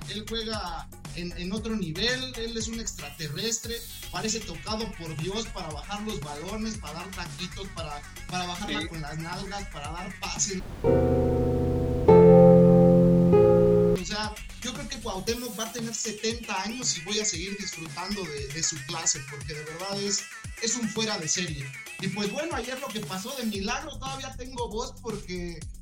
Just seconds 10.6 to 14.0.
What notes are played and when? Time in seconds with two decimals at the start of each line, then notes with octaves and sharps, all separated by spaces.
10.84 E2 C3 E3 A#4
12.08 F2 C3 F3 A4
13.32 A#2 F3 G#4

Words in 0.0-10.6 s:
Él juega en, en, otro nivel, él es un extraterrestre, parece tocado por Dios para bajar los balones, para dar taquitos, para, para bajarla sí. con las nalgas, para dar pases.